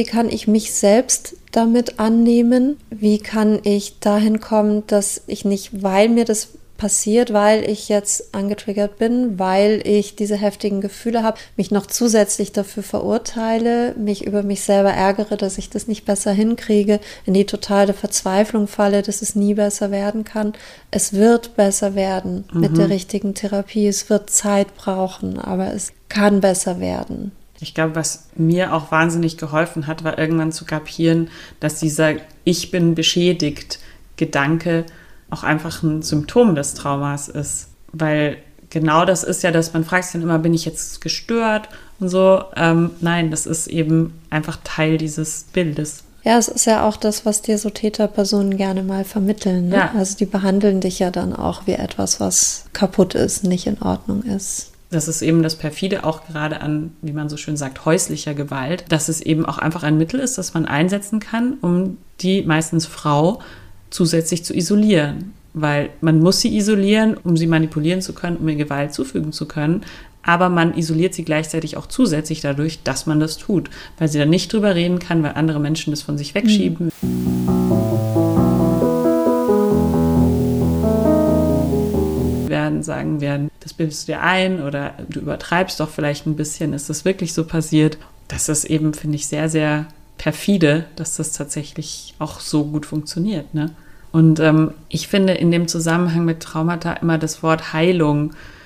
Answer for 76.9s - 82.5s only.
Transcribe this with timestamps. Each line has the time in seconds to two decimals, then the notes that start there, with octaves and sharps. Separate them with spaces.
77.02 B1
77.26 B1
77.48 B1
77.71 A2
77.92 A2
78.15 E3
78.36 B1
78.59 E3
78.82 B3
79.04 E4
79.26 B3
79.48 G#3
79.71 E2
79.93 E2
80.15 E1
80.38 E1
80.61 E2
80.83 A3
81.05 D#4
81.27 E2
81.49 C#3
81.72 G#3
81.94 D#2
82.17 E1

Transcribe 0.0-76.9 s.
Wie kann ich mich selbst damit annehmen? Wie kann ich dahin kommen, dass ich nicht, weil mir das passiert, weil ich jetzt angetriggert bin, weil ich diese heftigen Gefühle habe, mich noch zusätzlich dafür verurteile, mich über mich selber ärgere, dass ich das nicht besser hinkriege, in die totale Verzweiflung falle, dass es nie besser werden kann. Es wird besser werden mhm. mit der mhm. richtigen Therapie. Es wird Zeit brauchen, aber es kann besser werden. Ich glaube, was mir auch wahnsinnig geholfen hat, war irgendwann zu kapieren, dass dieser Ich bin beschädigt Gedanke auch einfach ein Symptom des Traumas ist. Weil genau das ist ja, dass man fragt sich dann immer, bin ich jetzt gestört und so. Ähm, nein, das ist eben einfach Teil dieses Bildes. Ja, es ist ja auch das, was dir so Täterpersonen gerne mal vermitteln. Ne? Ja. Also die behandeln dich ja dann auch wie etwas, was kaputt ist, nicht in Ordnung ist. Das ist eben das perfide auch gerade an, wie man so schön sagt, häuslicher Gewalt, dass es eben auch einfach ein Mittel ist, das man einsetzen kann, um die meistens Frau zusätzlich zu isolieren. Weil man muss sie isolieren, um sie manipulieren zu können, um ihr Gewalt zufügen zu können. Aber man isoliert sie gleichzeitig auch zusätzlich dadurch, dass man das tut. Weil sie dann nicht drüber reden kann, weil andere Menschen das von sich wegschieben mhm.